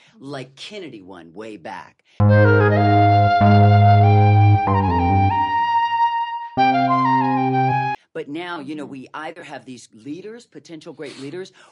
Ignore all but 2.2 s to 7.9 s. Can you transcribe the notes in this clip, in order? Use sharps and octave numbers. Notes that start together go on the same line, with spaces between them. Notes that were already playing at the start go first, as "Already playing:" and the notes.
Already playing: G#2
C5
A#4
G#4
D#5
F5
G#2
G5
G2 C6
A#5
G#5
F2 A#5
G5
G2
A#5
C3 G5
F5
C6
A#5
G#5
G5
G5
G#5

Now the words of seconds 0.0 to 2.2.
Like Kennedy won way back.